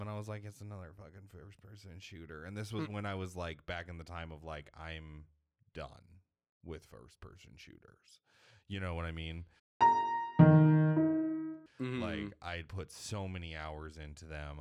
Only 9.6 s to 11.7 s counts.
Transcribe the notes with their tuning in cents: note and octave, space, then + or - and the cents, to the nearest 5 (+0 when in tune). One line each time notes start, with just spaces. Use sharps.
A#5 -5
D#3 -5
D#4 +35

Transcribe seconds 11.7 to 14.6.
Mm-hmm. Like I'd put so many hours into them.